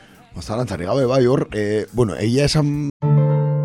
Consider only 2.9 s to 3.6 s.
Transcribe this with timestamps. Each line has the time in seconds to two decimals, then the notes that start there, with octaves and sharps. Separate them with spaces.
3.02 D3 A3 A4
3.17 C5
3.29 A#4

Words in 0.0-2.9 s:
Mazalantzari gabe bai hor, e, bueno, egia esan